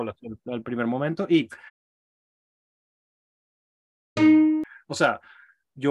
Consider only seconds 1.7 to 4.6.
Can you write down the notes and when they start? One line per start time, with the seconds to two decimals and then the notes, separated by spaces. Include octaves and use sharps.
4.17 D#4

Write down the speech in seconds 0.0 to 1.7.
al primer momento y,